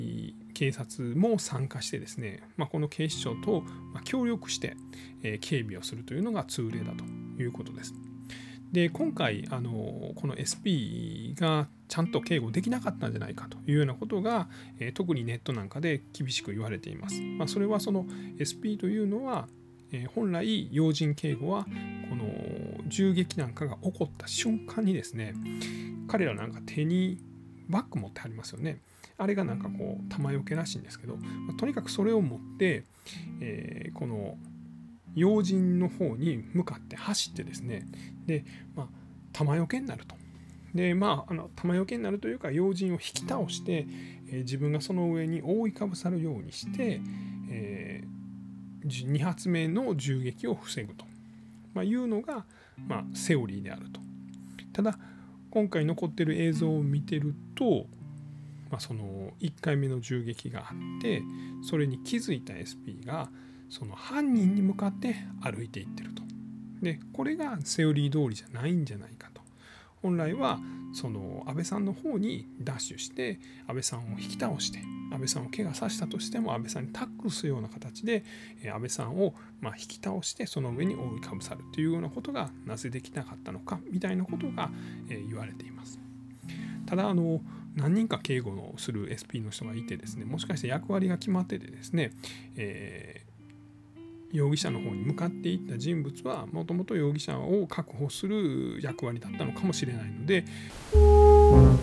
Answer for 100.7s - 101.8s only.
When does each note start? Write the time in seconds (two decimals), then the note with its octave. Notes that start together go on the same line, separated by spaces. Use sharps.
100.95 D2 G#4
101.50 B1 C3